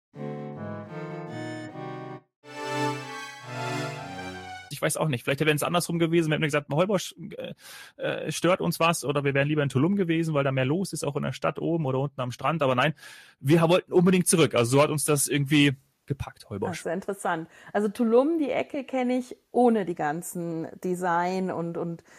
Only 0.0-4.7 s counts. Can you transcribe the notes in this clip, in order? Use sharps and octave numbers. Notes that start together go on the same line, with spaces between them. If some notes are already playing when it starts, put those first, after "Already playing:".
D3 A3 C4 F#4
G#2 E3 G#3
D#3 F3 F4 A4
A#2 D#4 F#5 A6
C3 D#3 G3 D#4 F#4
C3 D4 A4 D5 A5 E7
G#5 C#6 G6 B6
B2 D3 E5 F5 A5 D#7
F#2 G5
F#5